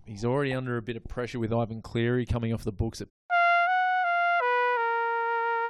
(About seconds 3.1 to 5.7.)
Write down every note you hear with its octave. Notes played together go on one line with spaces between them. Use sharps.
F5
F#5
F5
B4
A#4